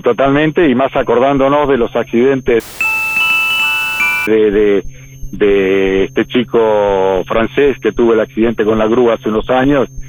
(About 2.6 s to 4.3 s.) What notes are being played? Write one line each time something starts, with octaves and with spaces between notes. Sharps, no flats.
A5 E6 E7
E7
B5 E6 F#7
E7
F#7
A5 D6 F#6 E7
B5 D6 F#6 D7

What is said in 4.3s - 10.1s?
de, de de este chico francés que tuvo el accidente con la grúa hace unos años,